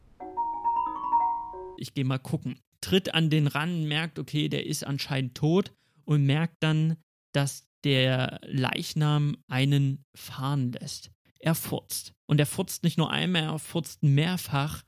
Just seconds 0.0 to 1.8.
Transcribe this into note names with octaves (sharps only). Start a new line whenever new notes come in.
D#4 F#4 C#5 F#5
A#5
G#5
A#5
B5
D#4 A#4 C#5 D#6
C#6
B5
A#5
F#5
F#4 C#5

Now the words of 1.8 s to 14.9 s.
Ich gehe mal gucken. Tritt an den Ran, merkt, okay, der ist anscheinend tot und merkt dann, dass der Leichnam einen fahren lässt er furzt. Und er furzt nicht nur einmal, er furzt mehrfach.